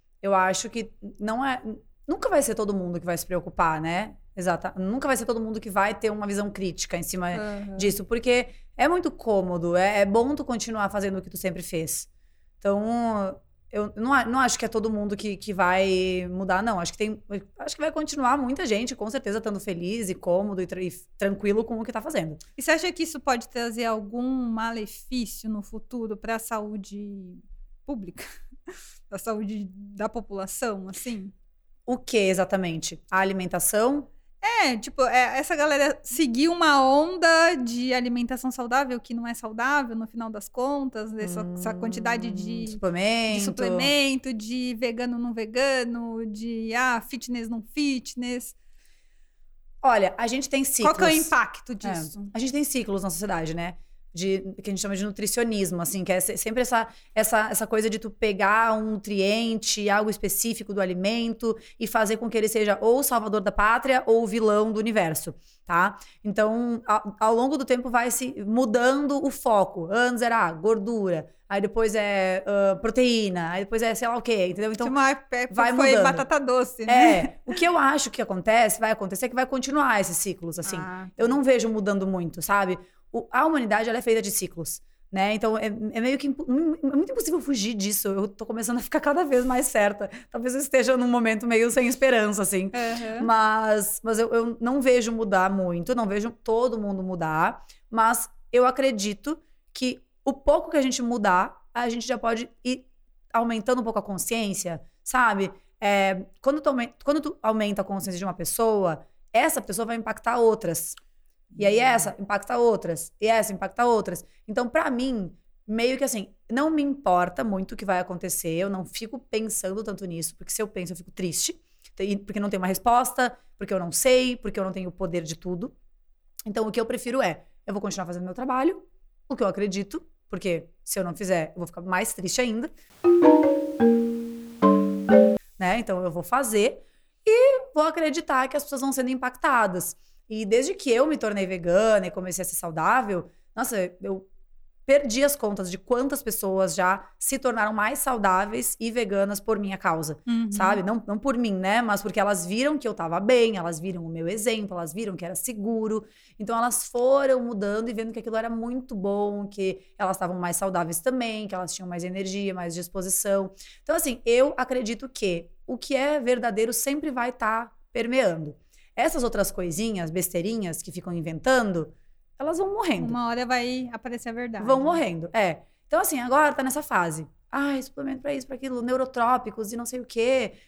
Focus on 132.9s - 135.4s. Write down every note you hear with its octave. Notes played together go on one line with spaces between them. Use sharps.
F4
D4 D#4 B4 D#5 A5 A#5
C#5
A#3 A#4
G3 D4 A4 C#5 C6
A3 G#4 C5 D5